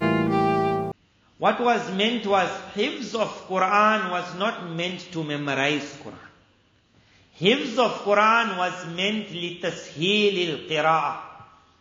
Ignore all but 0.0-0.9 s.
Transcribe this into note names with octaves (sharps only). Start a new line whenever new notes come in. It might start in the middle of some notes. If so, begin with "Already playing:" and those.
Already playing: A2 E3 G3 A#3 F4
G4